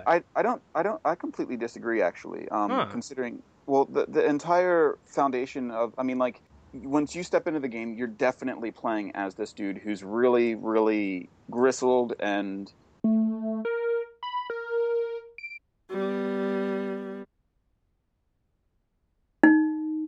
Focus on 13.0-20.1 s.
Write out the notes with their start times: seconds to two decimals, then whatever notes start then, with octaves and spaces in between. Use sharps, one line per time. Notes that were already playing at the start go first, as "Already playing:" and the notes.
13.04 A3
13.65 A#4
14.23 B5
14.50 A#4
15.38 D7
15.91 G3 B3
19.43 D#4